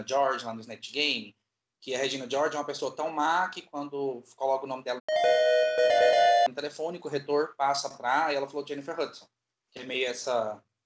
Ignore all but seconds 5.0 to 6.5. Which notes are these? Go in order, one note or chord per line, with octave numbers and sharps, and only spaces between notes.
D#5
F5
B4 D#5
B4 D#5
D5 F5
B4 D#5
D5 F5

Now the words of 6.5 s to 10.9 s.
no telefone, o corretor passa pra. E ela falou Jennifer Hudson. Que é meio essa